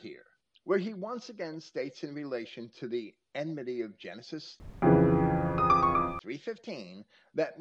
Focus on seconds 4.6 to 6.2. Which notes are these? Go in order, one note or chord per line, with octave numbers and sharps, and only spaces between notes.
F2 C#3 E3
D#6
D6
C#6
D6